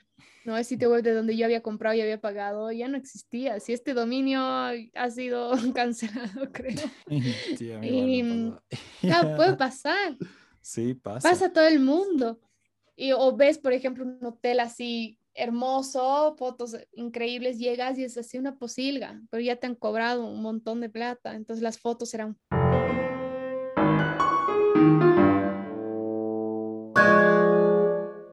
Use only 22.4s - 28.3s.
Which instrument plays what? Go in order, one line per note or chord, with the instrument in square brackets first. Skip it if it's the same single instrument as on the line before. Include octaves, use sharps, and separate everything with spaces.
[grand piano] F1
C4
C4
[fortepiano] G#1
F#6
C#6
G#4
D#3
F4
G2
[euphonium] A2
[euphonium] F3 [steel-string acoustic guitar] G#3 D5 [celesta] C#6 F#6 G#6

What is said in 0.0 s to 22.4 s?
No, el sitio web de donde yo había comprado y había pagado ya no existía. Si este dominio ha sido cancelado, creo. Sí, y, mm, puede pasar. Sí, pasa. Pasa todo el mundo. Y, o ves, por ejemplo, un hotel así hermoso, fotos increíbles, llegas y es así una posilga, pero ya te han cobrado un montón de plata, entonces las fotos eran